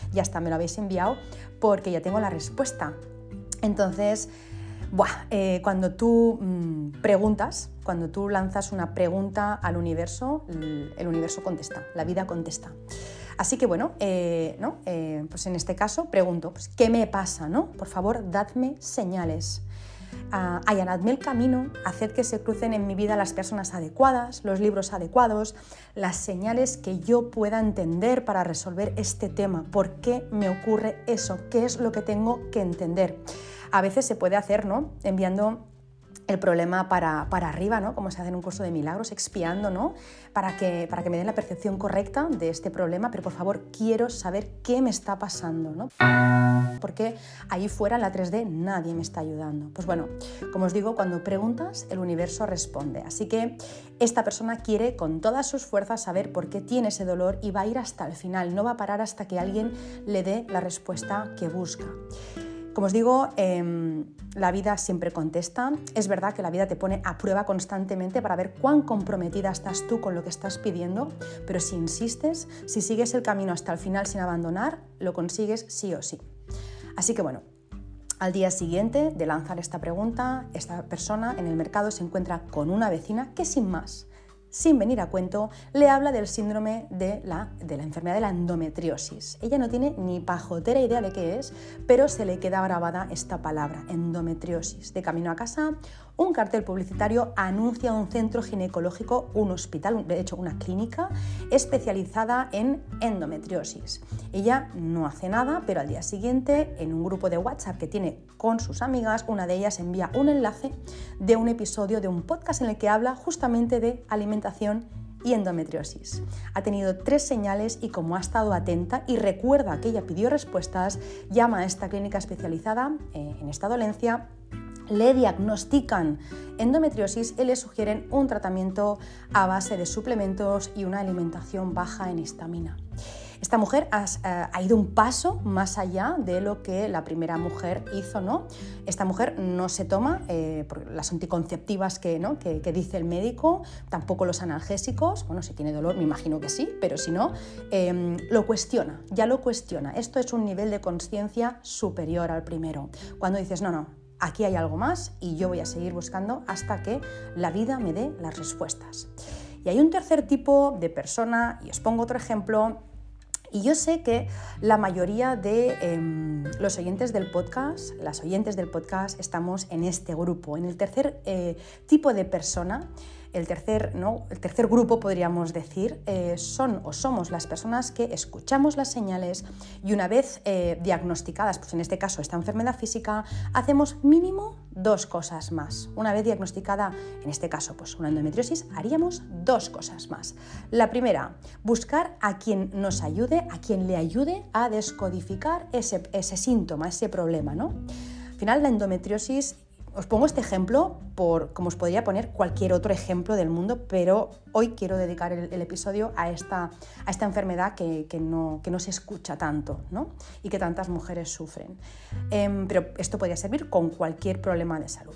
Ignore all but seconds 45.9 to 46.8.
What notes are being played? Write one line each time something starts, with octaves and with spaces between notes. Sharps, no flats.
B2 F#4